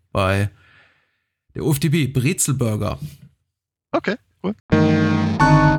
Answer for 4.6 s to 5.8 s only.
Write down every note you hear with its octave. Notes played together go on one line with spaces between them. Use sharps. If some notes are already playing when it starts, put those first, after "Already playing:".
G2 D#3 E3 A3
F#1 D3 D#3 C4 D#4 A5 C#6 F#6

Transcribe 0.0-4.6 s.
Bei der UFDB Brezelburger. Okay.